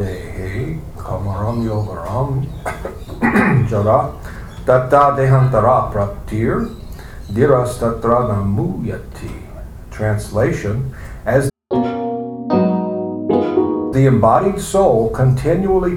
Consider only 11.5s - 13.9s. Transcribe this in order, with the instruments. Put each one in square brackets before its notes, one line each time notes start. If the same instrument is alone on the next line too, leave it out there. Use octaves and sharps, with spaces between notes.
[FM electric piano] B2 A#3 C#4 [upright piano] F#4 A#4
[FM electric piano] G#2 F#3 B3 D#4
[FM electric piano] D#3 G#3 B3 [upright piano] F4 G#4
[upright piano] D#4 F#4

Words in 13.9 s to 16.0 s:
the embodied soul continually